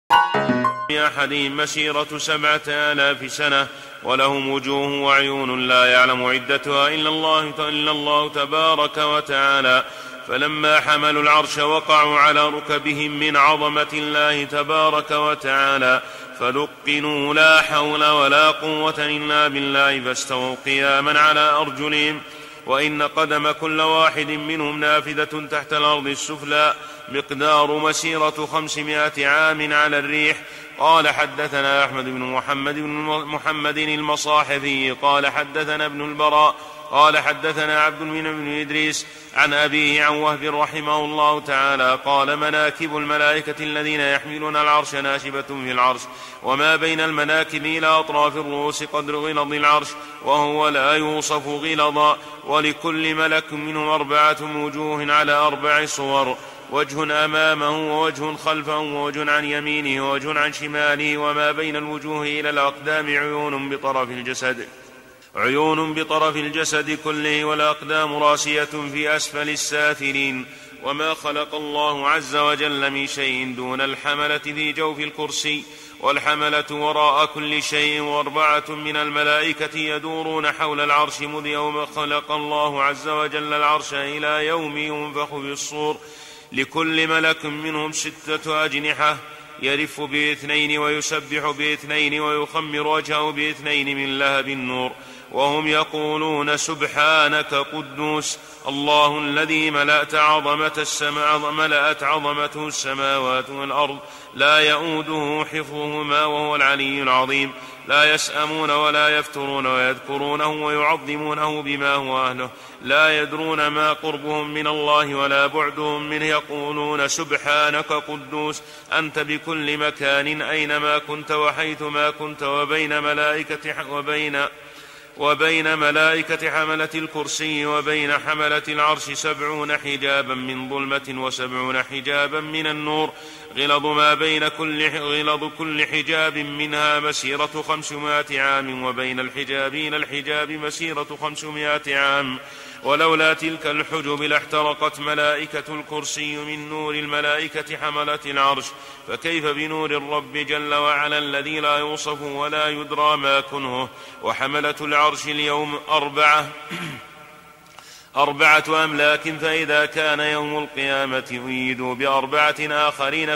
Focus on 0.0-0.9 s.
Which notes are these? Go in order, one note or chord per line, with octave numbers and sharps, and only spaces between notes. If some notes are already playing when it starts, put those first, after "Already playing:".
G#5 A#5 B5 C#6 F#6 F7
C#2
B2
C6